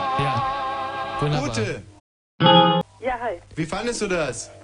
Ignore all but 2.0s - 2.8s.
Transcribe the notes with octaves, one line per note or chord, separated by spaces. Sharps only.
E3 F3 G#4